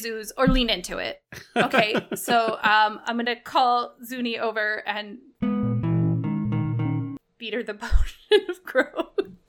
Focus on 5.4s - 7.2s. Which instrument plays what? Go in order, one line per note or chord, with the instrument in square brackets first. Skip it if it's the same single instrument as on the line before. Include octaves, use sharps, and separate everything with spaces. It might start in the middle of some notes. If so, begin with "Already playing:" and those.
[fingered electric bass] G#3 [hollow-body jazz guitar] B3
[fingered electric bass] A#2
[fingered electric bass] A#2 [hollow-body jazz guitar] E3
[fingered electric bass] C#4
[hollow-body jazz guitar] D#3 [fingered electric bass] G#3
[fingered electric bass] A#2
[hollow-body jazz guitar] D#3
[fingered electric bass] A#2
[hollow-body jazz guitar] D#3
[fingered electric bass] C#4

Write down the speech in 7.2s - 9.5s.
beat her the potion of growth.